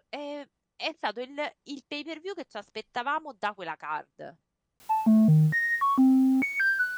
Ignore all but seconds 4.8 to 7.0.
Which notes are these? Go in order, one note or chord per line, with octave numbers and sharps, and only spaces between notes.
A5
A3
D#3
A#6
C#6
C4
C#7
G6
F#6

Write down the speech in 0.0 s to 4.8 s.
E, è stato il, il pay-per-view che ci aspettavamo da quella card.